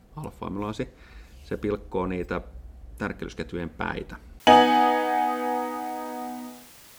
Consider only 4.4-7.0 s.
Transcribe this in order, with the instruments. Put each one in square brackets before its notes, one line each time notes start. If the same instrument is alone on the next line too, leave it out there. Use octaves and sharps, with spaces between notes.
[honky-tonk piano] B3 D#4 G#5 F#7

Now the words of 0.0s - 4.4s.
alfa-amylaasi, se pilkkoo niitä tärkkelysketjujen päitä.